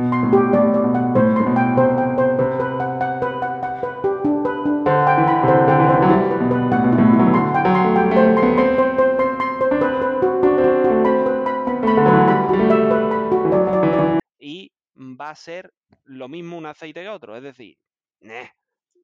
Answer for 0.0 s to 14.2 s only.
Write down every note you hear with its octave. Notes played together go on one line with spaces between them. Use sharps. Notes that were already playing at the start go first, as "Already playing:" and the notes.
Already playing: B2
C6
A2
G4
A2 D5
D5
B2
F#5
A2 C5
A2 C6
B2
G5
C3 C5
G5
C5
C3 B4
B4
F#5
F#5
B4
F#5
F#5
B4
G4
D4
B4
D4
D3 C5
G5
E3
B5
C3
D3 C5
D3 G5
E3
C5
E3
F#3
G3 E4
B4
B2
B4
A2 F#5
B2
E4
A2
E4
F#3
E3
D3 C6
G5
F#3
C6
A3
G3 G5
A3
C5
A3
C6
B3
C4 C6
C5
C5
C4 C6
C6
C5
D4
C4 B4
B4
F#4
D4 F#4
C4
F#4
F#4
A3
C4 B5
B4
B5
B3 B5
A3 B5
D3
F#3 B4
E3
G3 B5
G3 F#4
A3
E5
B4
B5
F#4
E3
F#3 D5
F#3
D5
E3
D5
E3